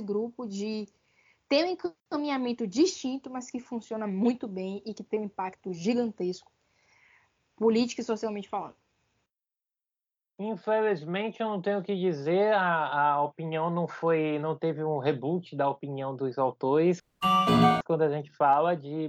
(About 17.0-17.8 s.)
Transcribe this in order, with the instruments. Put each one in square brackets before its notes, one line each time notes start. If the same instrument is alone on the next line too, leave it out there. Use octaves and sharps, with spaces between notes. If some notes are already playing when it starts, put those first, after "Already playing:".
[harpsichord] F#3 A#5 [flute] D6
[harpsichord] A#1 E2 B4
[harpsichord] D#4 [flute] F#5